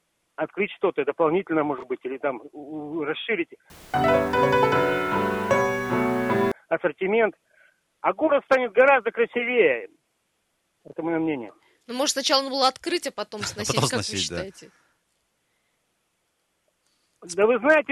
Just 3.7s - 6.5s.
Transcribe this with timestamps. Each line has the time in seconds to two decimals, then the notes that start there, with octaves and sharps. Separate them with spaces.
3.94 E2 D3 G3 F#5
4.04 B4 E5
4.14 C#5
4.33 C#3 G3 B3 B4
4.43 C#5
4.52 B4
4.63 A4
4.72 F#2 D3 F#3 B4
5.12 G2 F#3 A3
5.51 B2 G3 B3 C#5
5.90 B2 F#3 A3
6.29 A2 G3 B3